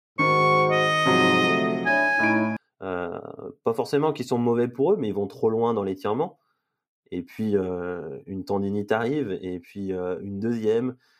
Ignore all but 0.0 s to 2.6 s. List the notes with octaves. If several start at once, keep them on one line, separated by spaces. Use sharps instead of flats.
G#2 D#3 F#4 C5 C#6
D#5
G#2 C3 F3 F#3
D3 A3
D4 E4 C#5 G#5
A2 C#4 D#4 E4 D7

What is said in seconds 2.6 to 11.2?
euh, pas forcément qui sont mauvais pour eux, mais ils vont trop loin dans l'étirement. Et puis euh, une tendinite arrive, et puis euh, une deuxième.